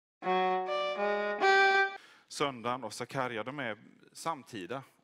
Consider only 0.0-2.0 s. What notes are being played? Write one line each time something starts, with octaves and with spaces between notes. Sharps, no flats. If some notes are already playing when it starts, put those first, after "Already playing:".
F#3
D5
G#3
G4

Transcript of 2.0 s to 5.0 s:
söndagen och Sakarja, de är samtida.